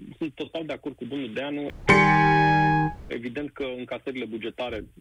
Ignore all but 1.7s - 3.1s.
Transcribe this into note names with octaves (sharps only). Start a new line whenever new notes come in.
D#3 G3 G4 G#5 C6 C#7